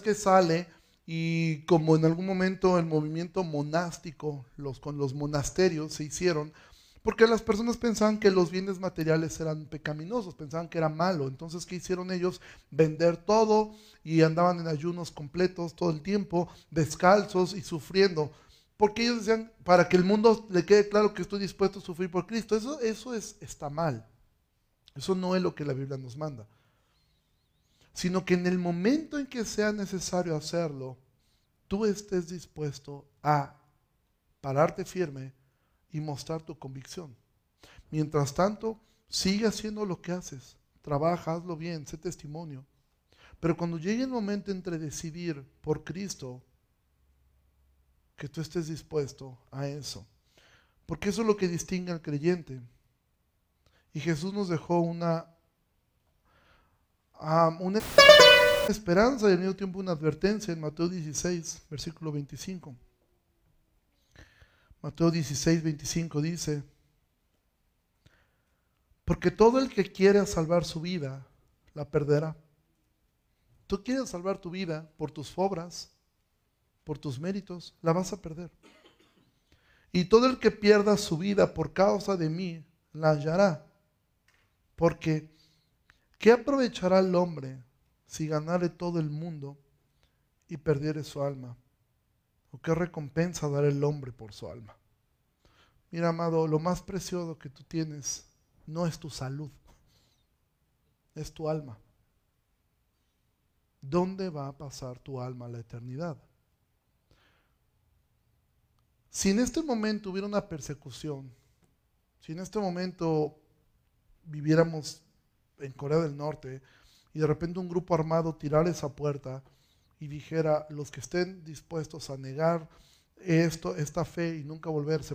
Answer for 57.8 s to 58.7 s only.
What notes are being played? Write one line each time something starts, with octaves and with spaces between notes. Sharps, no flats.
C#5
D5
B4